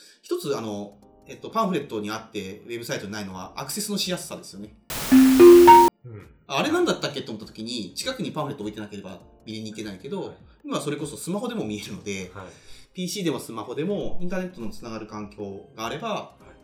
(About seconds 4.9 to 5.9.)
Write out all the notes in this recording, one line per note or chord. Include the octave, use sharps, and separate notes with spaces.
C4
F4
A#5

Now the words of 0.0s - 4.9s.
一つ、あの、えっと、パンフレットにあって、ウェブサイトにないのは、アクセスのしやすさですよね。